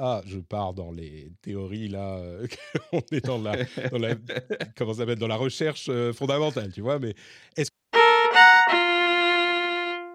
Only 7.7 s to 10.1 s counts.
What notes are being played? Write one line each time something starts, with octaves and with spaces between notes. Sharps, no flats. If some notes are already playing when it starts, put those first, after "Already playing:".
A4 A#4
F#5 A#5
F4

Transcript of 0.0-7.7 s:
à, je pars dans les théories là, euh, on est dans la, dans la comment ça dans la recherche euh, fondamentale, tu vois, mais est-ce